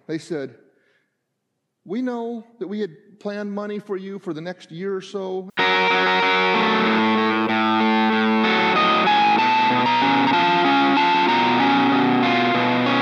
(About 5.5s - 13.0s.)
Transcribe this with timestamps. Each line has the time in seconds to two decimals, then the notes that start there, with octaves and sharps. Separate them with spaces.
5.59 F#3 A#4
5.90 F#3
6.06 A#4
6.22 F#3
6.54 A3
6.86 A2
7.17 A2
7.49 A2
7.80 A3
8.12 A2
8.44 F#3 A4
8.75 A2 D#5
9.07 A2 G#5
9.38 B2 A5
9.70 B2
9.86 A#5
10.02 C#4
10.27 A#5
10.33 F4 A5
10.65 C#4
10.96 F4 A5
11.28 B2 A#5
11.60 C#4
11.92 B2
12.23 F4
12.54 B2
12.86 C#4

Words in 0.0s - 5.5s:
They said, we know that we had planned money for you for the next year or so,